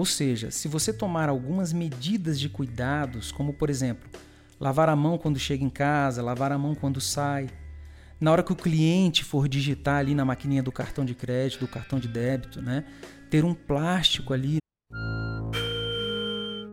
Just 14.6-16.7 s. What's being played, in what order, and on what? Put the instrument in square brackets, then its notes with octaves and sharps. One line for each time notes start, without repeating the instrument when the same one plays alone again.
[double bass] A1 [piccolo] F6
[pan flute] A#4 [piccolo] G7
[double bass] G#3